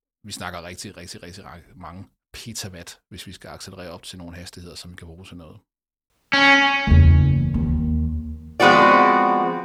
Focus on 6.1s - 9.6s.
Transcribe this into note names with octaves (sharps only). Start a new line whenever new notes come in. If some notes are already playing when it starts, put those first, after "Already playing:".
C#4
F#1 E2
D#2
F3 G#3 B3 C4 F#4 D5